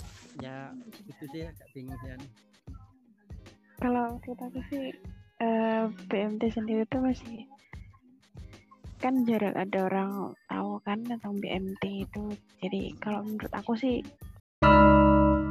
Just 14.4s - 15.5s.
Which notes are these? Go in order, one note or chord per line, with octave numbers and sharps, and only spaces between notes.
C#2 D#4 D5 B5 E6 F6